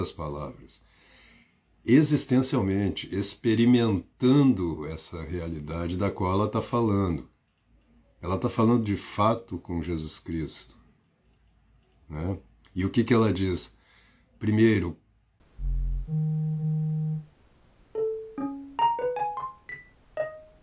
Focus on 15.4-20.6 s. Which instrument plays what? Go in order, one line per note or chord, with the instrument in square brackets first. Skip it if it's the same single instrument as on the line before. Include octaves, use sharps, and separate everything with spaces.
[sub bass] F1
D#3
D#3
[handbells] A4
C#4
A#5
B4
G#5
C6
B6
D#5